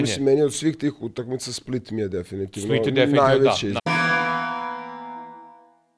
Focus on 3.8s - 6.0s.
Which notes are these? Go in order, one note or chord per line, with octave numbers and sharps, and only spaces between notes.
E3 A#3 B3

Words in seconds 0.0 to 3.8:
mislim, meni od svih tih utakmica Split mi je definitivno, Split je definitivno, najveće da,